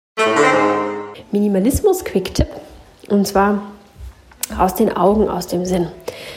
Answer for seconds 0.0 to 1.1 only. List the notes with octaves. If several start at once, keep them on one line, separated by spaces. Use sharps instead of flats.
A3
A2
D3
C4
G#2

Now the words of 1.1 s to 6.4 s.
Minimalismus-Quick-Tipp. Und zwar aus den Augen, aus dem Sinn.